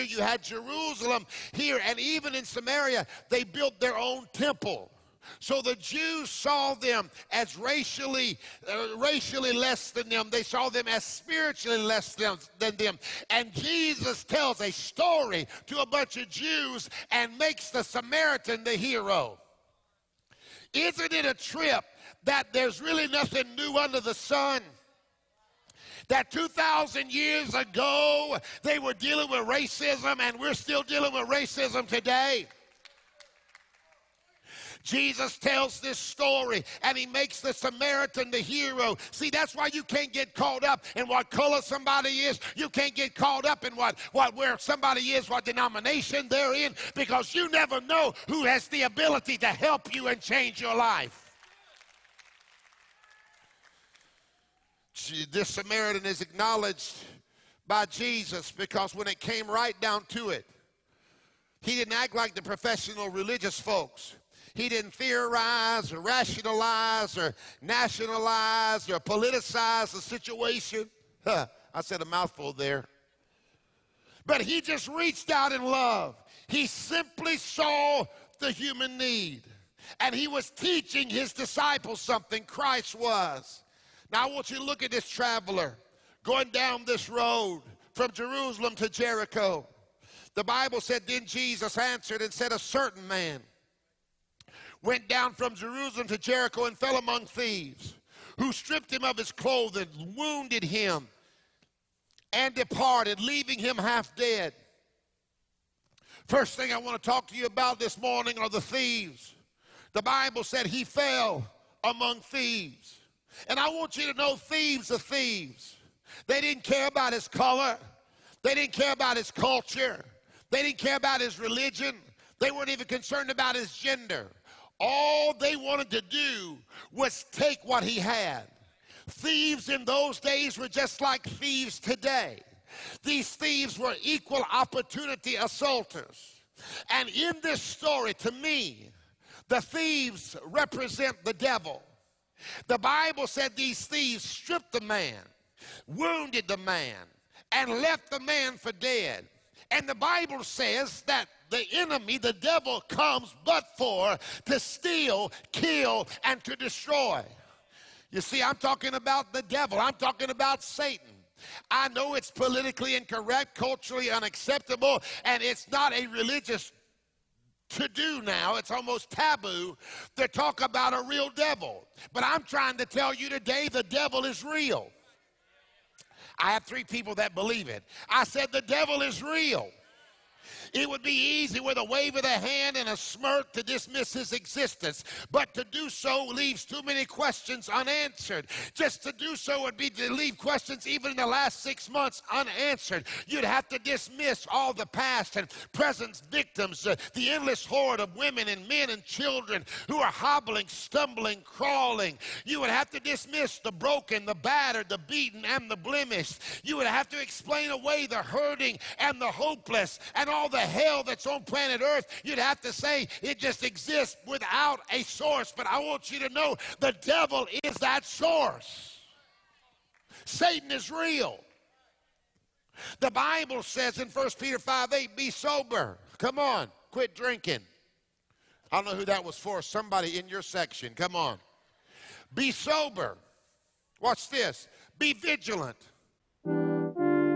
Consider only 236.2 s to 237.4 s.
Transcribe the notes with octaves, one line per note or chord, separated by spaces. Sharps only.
E3 G3 B3 D4
D3 G3 D4 F4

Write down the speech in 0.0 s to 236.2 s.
You had Jerusalem here. And even in Samaria, they built their own temple. So the Jews saw them as racially, uh, racially less than them. They saw them as spiritually less than, than them. And Jesus tells a story to a bunch of Jews and makes the Samaritan the hero. Isn't it a trip that there's really nothing new under the sun? that 2,000 years ago they were dealing with racism and we're still dealing with racism today. Jesus tells this story and he makes the Samaritan the hero. See, that's why you can't get caught up in what color somebody is. You can't get caught up in what, what where somebody is, what denomination they're in, because you never know who has the ability to help you and change your life. This Samaritan is acknowledged by Jesus because when it came right down to it, he didn't act like the professional religious folks. He didn't theorize or rationalize or nationalize or politicize the situation. Huh, I said a mouthful there. But he just reached out in love. He simply saw the human need. And he was teaching his disciples something, Christ was. Now I want you to look at this traveler going down this road from Jerusalem to Jericho. The Bible said, Then Jesus answered and said, A certain man went down from Jerusalem to Jericho and fell among thieves, who stripped him of his clothing, wounded him, and departed, leaving him half dead. First thing I want to talk to you about this morning are the thieves. The Bible said he fell among thieves. And I want you to know thieves are thieves. They didn't care about his color, they didn't care about his culture, they didn't care about his religion, they weren't even concerned about his gender. All they wanted to do was take what he had. Thieves in those days were just like thieves today. These thieves were equal opportunity assaulters. And in this story, to me, the thieves represent the devil. The Bible said these thieves stripped the man, wounded the man, and left the man for dead. And the Bible says that the enemy, the devil, comes but for to steal, kill, and to destroy. You see, I'm talking about the devil, I'm talking about Satan. I know it's politically incorrect, culturally unacceptable, and it's not a religious to do now. It's almost taboo to talk about a real devil. But I'm trying to tell you today the devil is real. I have three people that believe it. I said the devil is real. It would be easy with a wave of the hand and a smirk to dismiss his existence, but to do so leaves too many questions unanswered. Just to do so would be to leave questions even in the last six months unanswered. You'd have to dismiss all the past and present victims, uh, the endless horde of women and men and children who are hobbling, stumbling, crawling. You would have to dismiss the broken, the battered, the beaten, and the blemished. You would have to explain away the hurting and the hopeless and all the the hell that's on planet Earth, you'd have to say it just exists without a source. But I want you to know the devil is that source. Satan is real. The Bible says in 1 Peter 5 8, be sober. Come on, quit drinking. I don't know who that was for. Somebody in your section. Come on. Be sober. Watch this. Be vigilant.